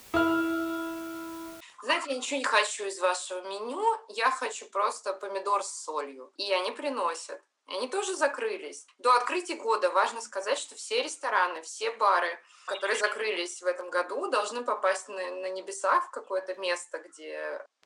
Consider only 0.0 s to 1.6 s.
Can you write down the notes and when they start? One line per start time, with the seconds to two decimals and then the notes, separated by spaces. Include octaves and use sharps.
0.14 E4 F6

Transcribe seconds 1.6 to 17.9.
знаете, я ничего не хочу из вашего меню, я хочу просто помидор с солью. И они приносят. Они тоже закрылись. До открытия года важно сказать, что все рестораны, все бары, которые закрылись в этом году, должны попасть на, на небеса в какое-то место, где